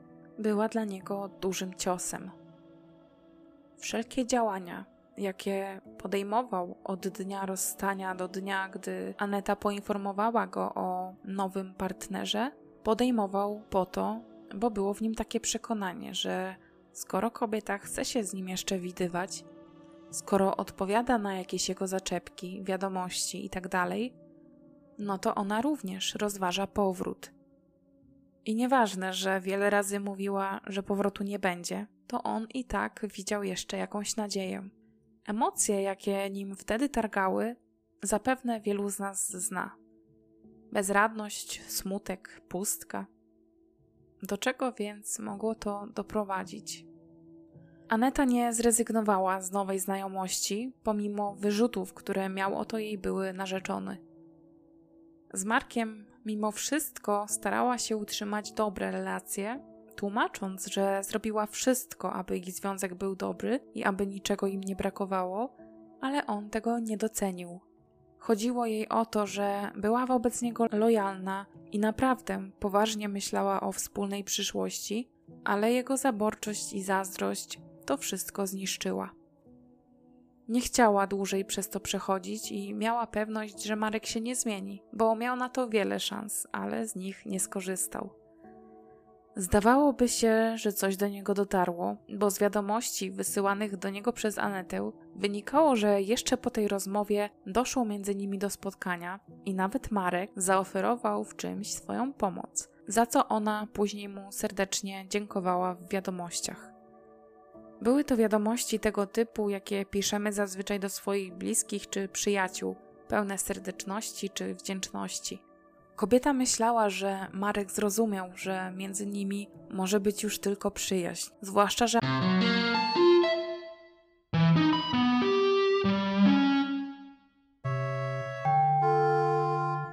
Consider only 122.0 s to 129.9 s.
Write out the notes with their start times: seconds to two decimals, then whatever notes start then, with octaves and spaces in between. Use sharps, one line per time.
122.03 C3
122.21 F#3
122.41 A#3
122.74 A5
122.96 F4
123.23 E5
124.34 E3
124.56 D#4
124.73 B5
124.93 B3
125.22 G4
125.85 G3
126.26 C#4
127.64 C3 C#5 E5
128.45 D3 G5
128.81 F4 A4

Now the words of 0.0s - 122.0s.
była dla niego dużym ciosem. Wszelkie działania, jakie podejmował od dnia rozstania do dnia, gdy Aneta poinformowała go o nowym partnerze, podejmował po to, bo było w nim takie przekonanie, że skoro kobieta chce się z nim jeszcze widywać, skoro odpowiada na jakieś jego zaczepki, wiadomości itd., tak no to ona również rozważa powrót. I nieważne, że wiele razy mówiła, że powrotu nie będzie, to on i tak widział jeszcze jakąś nadzieję. Emocje, jakie nim wtedy targały, zapewne wielu z nas zna. Bezradność, smutek, pustka. Do czego więc mogło to doprowadzić? Aneta nie zrezygnowała z nowej znajomości, pomimo wyrzutów, które miał oto jej były narzeczony. Z Markiem, mimo wszystko, starała się utrzymać dobre relacje, tłumacząc, że zrobiła wszystko, aby ich związek był dobry i aby niczego im nie brakowało, ale on tego nie docenił. Chodziło jej o to, że była wobec niego lojalna i naprawdę poważnie myślała o wspólnej przyszłości, ale jego zaborczość i zazdrość to wszystko zniszczyła. Nie chciała dłużej przez to przechodzić i miała pewność, że Marek się nie zmieni, bo miał na to wiele szans, ale z nich nie skorzystał. Zdawałoby się, że coś do niego dotarło, bo z wiadomości wysyłanych do niego przez Anetę wynikało, że jeszcze po tej rozmowie doszło między nimi do spotkania i nawet Marek zaoferował w czymś swoją pomoc, za co ona później mu serdecznie dziękowała w wiadomościach. Były to wiadomości tego typu, jakie piszemy zazwyczaj do swoich bliskich czy przyjaciół, pełne serdeczności czy wdzięczności. Kobieta myślała, że Marek zrozumiał, że między nimi może być już tylko przyjaźń, zwłaszcza, że